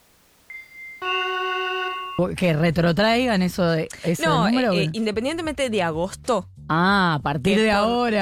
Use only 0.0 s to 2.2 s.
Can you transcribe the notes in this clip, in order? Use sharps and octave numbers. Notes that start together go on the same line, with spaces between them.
C7
F#4 C#6 E7 F7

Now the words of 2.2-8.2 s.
que retrotraigan eso de ese No, número? eh, eh, independientemente de agosto, ah, a partir de por- ahora.